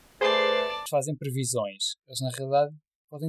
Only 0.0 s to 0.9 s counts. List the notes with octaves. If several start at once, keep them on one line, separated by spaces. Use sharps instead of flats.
A3 G#4 B4 C5 D5 A5 C7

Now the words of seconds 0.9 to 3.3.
fazem previsões. Eles, na realidade, podem